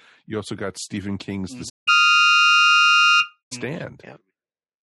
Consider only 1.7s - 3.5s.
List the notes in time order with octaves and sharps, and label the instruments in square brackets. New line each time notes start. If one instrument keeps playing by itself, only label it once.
[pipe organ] D#6 F6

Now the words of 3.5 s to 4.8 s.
Stand Yep.